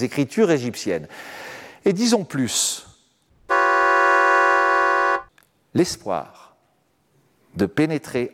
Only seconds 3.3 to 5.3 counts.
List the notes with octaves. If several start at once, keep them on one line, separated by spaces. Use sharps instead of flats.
F4 G4 B4 C#5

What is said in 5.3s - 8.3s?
l'espoir de pénétrer